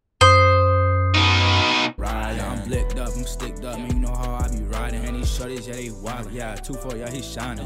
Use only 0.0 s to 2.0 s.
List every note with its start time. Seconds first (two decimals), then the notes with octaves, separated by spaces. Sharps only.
0.21 F#2 C5 D#6
1.14 B2 D#4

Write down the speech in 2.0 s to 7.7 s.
riding. I'm blicked up, I'm sticked up, man, you know how I be riding. And these shorties, yeah, they wildin'. Yeah, 2 4, yeah, he shining.